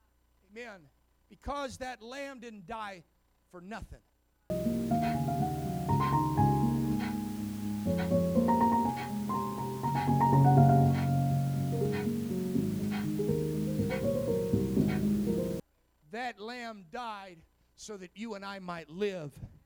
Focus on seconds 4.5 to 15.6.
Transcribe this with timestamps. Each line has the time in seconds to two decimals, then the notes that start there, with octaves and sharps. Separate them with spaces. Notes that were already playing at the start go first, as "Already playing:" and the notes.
Already playing: C2 F3 D#5
4.65 A#3
4.91 D#2 F5
5.02 F5
5.14 C#3 G#5
5.28 F5
5.40 D#2 F#5
5.65 F#3
5.89 C#2 A#5
6.00 C6
6.13 D#3 A#5
6.37 C#2 G#5
6.62 A#3
6.87 G#2
7.12 G#2
7.37 G#2
7.62 G#2
7.85 F2 C#5
8.11 F2 C#5
8.35 A#3 C5
8.48 A#5
8.60 A#3 A#5
8.72 A#5
8.84 C3 G#5
9.09 G#3
9.29 C6
9.34 C3 A#5
9.58 C3 A#5
9.83 F#1 A#5
9.95 G#5
10.07 F#1 G#5
10.21 A#5
10.32 C#3 A#5
10.44 F#5
10.57 F#1 F5
10.69 F5
10.81 F#2
11.07 C#3
11.31 C#3
11.57 F#2
11.72 A#4
11.80 G#2 G#4
12.06 A#3
12.30 F#3
12.55 G#1
12.79 G#3
13.04 D#3
13.19 G#4
13.28 D#2 A#4
13.53 G#3
13.67 C5
13.78 C2 A#4
13.91 C5
14.02 A#2 C#5
14.15 C5
14.28 F#3 A#4
14.52 C2
14.77 G#1
15.02 G#3
15.26 F3 A#4
15.38 C5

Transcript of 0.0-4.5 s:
Amen because that lamb didn't die for nothing.